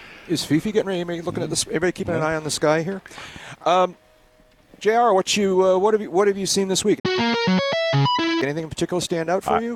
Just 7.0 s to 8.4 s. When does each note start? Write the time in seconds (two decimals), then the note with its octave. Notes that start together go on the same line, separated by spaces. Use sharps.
7.06 F#4
7.19 A#3
7.34 A#4
7.47 F#3
7.59 C#5
7.73 E5
7.93 C#3
8.05 B5
8.19 E4